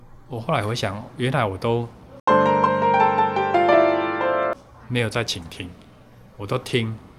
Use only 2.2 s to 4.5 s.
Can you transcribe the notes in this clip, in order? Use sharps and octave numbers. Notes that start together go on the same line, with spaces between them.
G2 D3 A3 D4 C5 C6
A#4 A#5
C5 C6
A#4 A#5
G5
A4 A5
A4 A5
G4 G5
F4 F5
D5
E4 E5
C5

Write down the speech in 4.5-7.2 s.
没有在倾听，我都听，